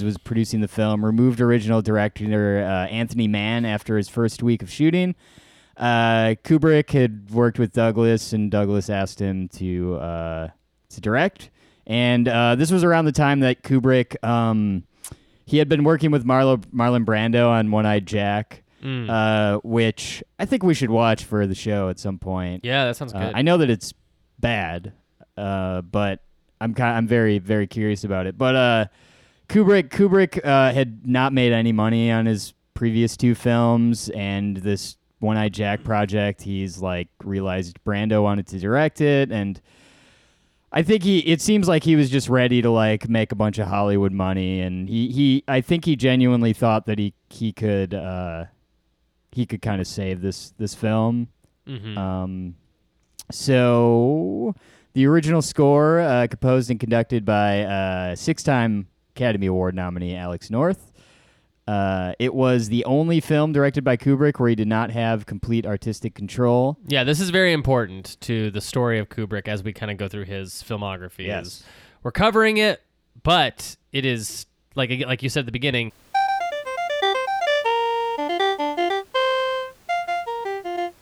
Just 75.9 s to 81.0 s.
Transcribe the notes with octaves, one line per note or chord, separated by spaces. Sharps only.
G5
G5
F5
D5
C5
F5
D5
G4
C5
G5
F5
D5
A#4
D4
F4
G4
D4
F4
G4
C5
F5
F5
A#4
G4
F4
F4